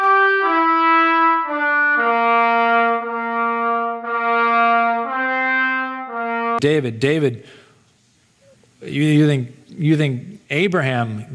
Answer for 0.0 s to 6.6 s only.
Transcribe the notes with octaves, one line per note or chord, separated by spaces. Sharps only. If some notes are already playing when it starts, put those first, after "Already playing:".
Already playing: G4
E4
D4
A#3
A#3
A#3
C4
A#3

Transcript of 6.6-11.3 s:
David, David, you, you, think, you think Abraham